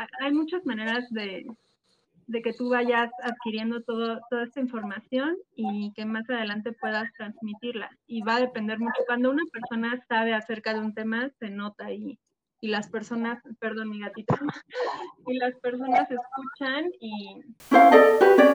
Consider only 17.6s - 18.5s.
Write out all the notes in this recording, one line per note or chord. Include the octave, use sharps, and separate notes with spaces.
C#4 E4 C5 F5
A4 D5 D#5 A5
F#4 G4 B4
C#4 C#5 D5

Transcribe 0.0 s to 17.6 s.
Hay muchas maneras de, que tú vayas adquiriendo toda esta información y que más adelante puedas transmitirla. Y va a depender mucho. Cuando una persona sabe acerca de un tema, se nota y, y las personas, perdón, mi gatito, y las personas escuchan y,